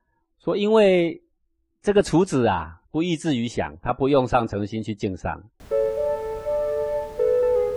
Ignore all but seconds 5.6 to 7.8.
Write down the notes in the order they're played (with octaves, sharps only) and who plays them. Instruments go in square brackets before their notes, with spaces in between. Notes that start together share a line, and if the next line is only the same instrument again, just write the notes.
[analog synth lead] A4 [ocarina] C#5
[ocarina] D5
D5
[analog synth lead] A4 [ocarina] B4
[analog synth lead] A4
G#4